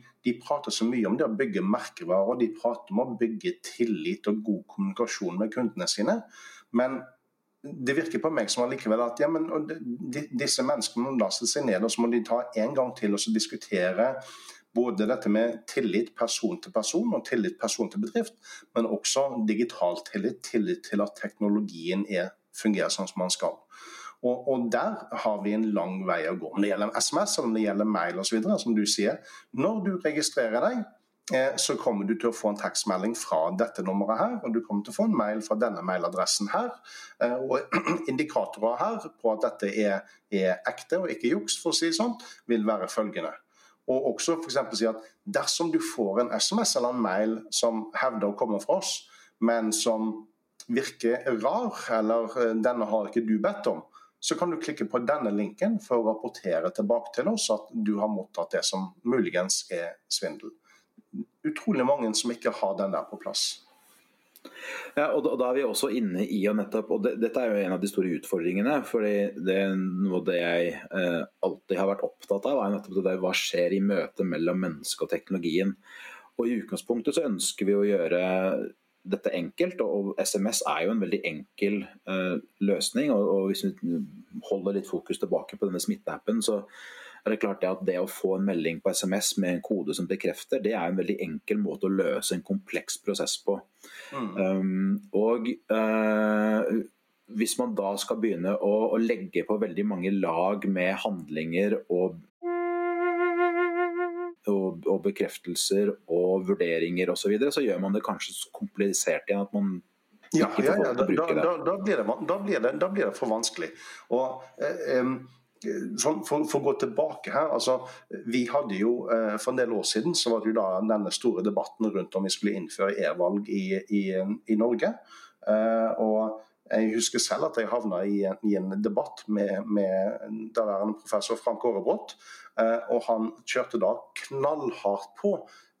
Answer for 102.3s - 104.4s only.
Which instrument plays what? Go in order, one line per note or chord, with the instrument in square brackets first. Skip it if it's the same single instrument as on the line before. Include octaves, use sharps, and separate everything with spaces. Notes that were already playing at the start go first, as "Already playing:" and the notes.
[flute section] F4 F5